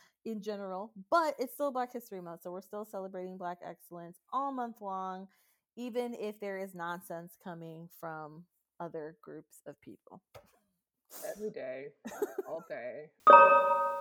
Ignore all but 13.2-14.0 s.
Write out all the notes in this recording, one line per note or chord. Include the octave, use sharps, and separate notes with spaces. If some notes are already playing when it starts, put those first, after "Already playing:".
C#5 A#5 D#6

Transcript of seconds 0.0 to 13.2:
in general, but it's still Black History Month. So we're still celebrating Black excellence all month long, even if there is nonsense coming from other groups of people. every day, uh, all day.